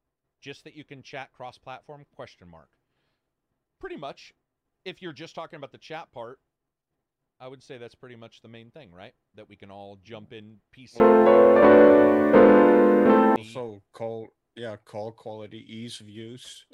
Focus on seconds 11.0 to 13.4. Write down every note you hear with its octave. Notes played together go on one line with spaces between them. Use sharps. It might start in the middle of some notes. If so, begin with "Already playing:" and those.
Already playing: A3 C4 F4 A4 A#4 C5
B4 C#5
D5
A3 D4 F#4 B4 C#5
G#3 B3 D4 F4 A4 A#4 C5
A3 C4 E4 A4